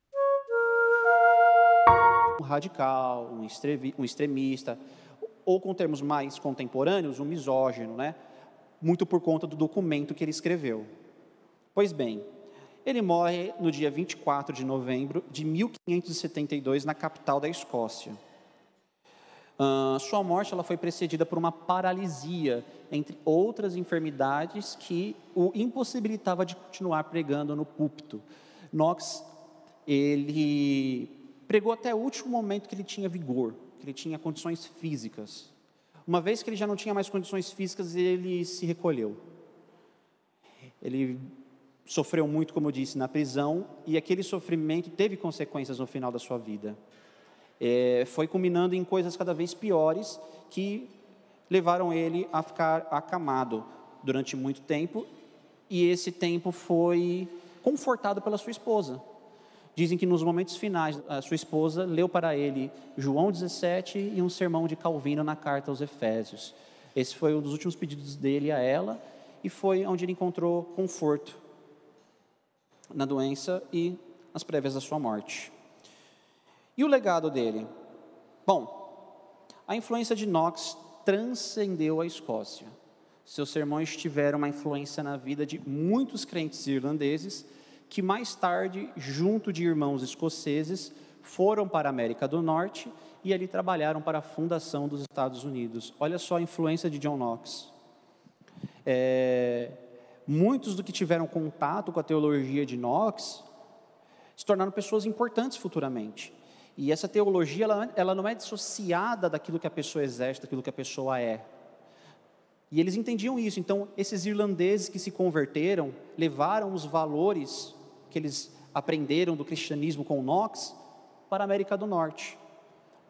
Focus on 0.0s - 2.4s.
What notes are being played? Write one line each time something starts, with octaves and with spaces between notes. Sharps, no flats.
C#5
A#4
F5
A#4 A#5 C#6